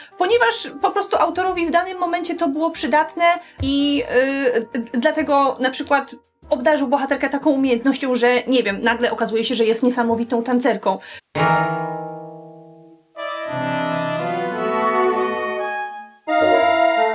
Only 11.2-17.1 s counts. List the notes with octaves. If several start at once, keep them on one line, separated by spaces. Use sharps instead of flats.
D#3 E3 A#4
E4 D5 D#5
C3 E3 D4
F#3 B3 F4
A3 F#4 A4 E5
D#5
G#5
D#4 F5 A#5
F#2
E4
A3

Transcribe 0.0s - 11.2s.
ponieważ po prostu autorowi w danym momencie to było przydatne i e, dlatego na przykład obdarzył bohaterkę taką umiejętnością, że nie wiem, nagle okazuje się, że jest niesamowitą tancerką.